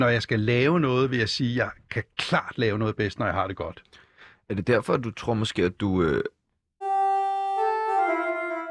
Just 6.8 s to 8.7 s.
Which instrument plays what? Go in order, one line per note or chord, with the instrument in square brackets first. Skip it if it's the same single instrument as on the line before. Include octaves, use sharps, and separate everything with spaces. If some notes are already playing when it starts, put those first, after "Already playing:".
Already playing: [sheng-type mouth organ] G4
A4
G4
F4
E4
F4
F4
E4